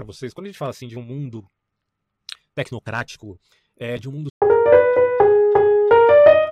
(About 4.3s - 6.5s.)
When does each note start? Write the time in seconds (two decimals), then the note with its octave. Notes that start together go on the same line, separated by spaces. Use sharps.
4.42 G#4
4.50 A#4
4.66 D5
4.72 B4
4.96 B4
5.20 G#4
5.55 G#4
5.91 A#4
6.09 D5
6.26 D#5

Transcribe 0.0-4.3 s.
vocês, quando a gente fala assim de um mundo tecnocrático, é, de um mundo